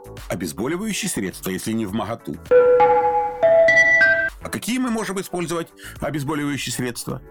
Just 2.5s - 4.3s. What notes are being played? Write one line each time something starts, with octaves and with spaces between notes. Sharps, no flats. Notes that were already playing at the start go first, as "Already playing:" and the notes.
B4
G#5
E5
B6
G6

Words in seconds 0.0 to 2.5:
Обезболивающие средства, если не в магату.